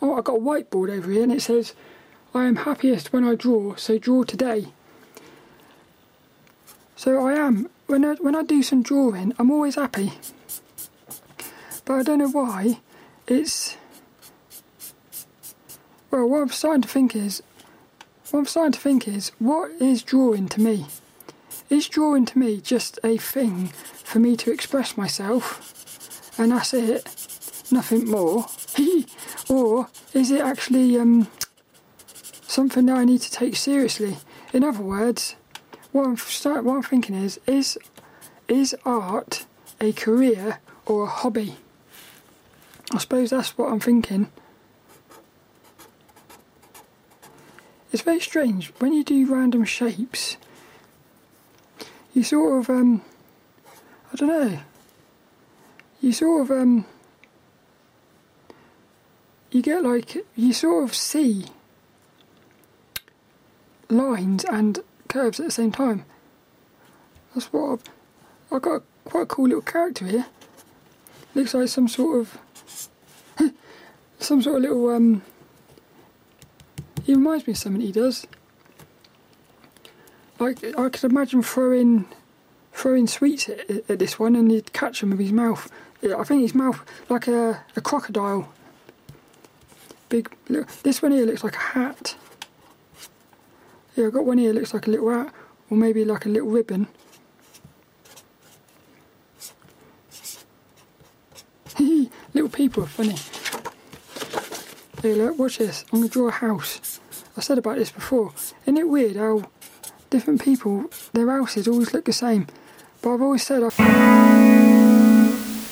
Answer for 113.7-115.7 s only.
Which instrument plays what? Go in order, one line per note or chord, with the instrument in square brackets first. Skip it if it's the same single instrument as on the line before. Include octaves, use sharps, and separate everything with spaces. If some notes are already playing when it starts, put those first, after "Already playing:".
[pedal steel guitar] A3 B3 C#4 B4 D#5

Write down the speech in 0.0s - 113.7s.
Oh, I got a whiteboard over here, and it says, "I am happiest when I draw." So draw today. So I am. When I, when I do some drawing, I'm always happy. But I don't know why. It's. Well, what I'm starting to think is. What I'm starting to think is, what is drawing to me? Is drawing to me just a thing for me to express myself? And that's it? Nothing more? or is it actually um, something that I need to take seriously? In other words, what I'm start, what I'm thinking is is is art a career or a hobby? I suppose that's what I'm thinking. It's very strange when you do random shapes. You sort of um, I don't know. You sort of um, you get like you sort of see lines and curves at the same time. That's what I've, I've got a, quite a cool little character here. Looks like some sort of some sort of little um he reminds me of something he does. Like I could imagine throwing throwing sweets at, at this one and he'd catch them with his mouth. I think his mouth like a, a crocodile. Big look, this one here looks like a hat. Yeah, I've got one here looks like a little hat, or maybe like a little ribbon. Little people are funny. Hey, look, watch this. I'm going to draw a house. I said about this before. Isn't it weird how different people, their houses always look the same? But I've always said I